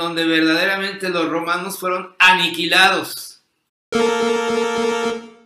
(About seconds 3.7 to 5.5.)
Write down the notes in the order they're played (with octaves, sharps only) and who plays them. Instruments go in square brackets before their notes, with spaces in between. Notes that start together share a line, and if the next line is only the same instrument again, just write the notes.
[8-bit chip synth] A#3 A4 A#4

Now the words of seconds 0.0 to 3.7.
donde verdaderamente los romanos fueron aniquilados